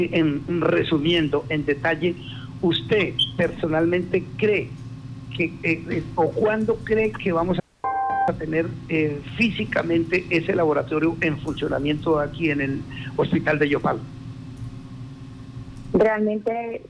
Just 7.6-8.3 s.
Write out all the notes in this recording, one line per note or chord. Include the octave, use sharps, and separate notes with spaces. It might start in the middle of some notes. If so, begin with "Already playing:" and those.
G5 C6
G5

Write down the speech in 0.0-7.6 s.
en, resumiendo, en detalle, ¿usted personalmente cree que, eh, eh, o cuándo cree que vamos